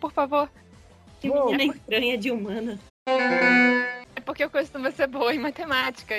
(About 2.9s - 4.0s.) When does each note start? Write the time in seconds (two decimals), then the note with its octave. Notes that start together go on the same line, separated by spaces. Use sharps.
3.07 C4
3.19 B3
3.30 F3
3.41 B3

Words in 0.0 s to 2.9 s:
Por favor. Que menina estranha de humana.